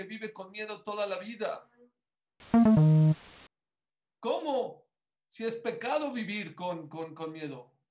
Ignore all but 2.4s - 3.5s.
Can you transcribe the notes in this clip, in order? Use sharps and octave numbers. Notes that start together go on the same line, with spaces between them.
A#3
A3
D#3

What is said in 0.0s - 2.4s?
vive con miedo toda la vida.